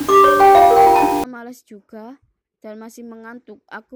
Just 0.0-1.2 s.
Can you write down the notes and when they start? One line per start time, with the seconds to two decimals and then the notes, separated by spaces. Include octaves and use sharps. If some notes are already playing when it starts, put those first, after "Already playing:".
Already playing: D4
0.08 G4 D6
0.24 C#5 C#6
0.39 G4 G5
0.55 F4 F5
0.70 A#4
0.76 G5
0.87 F4
0.96 A5
1.02 D4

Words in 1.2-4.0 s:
malas juga dan masih mengantuk, aku